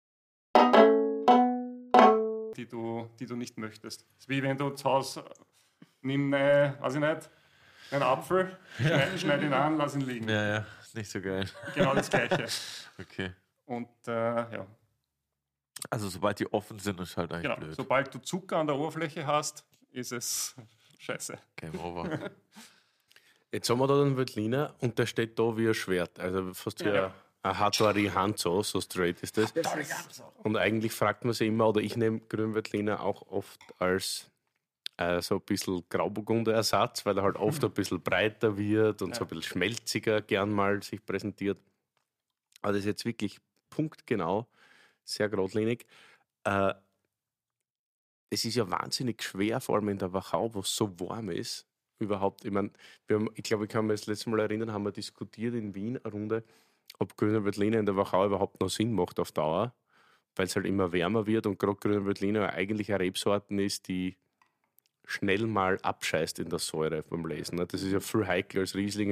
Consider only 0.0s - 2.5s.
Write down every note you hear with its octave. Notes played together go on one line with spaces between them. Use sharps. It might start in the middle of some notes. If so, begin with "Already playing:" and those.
B3 D#4
A3 C#4
B3
B3
A3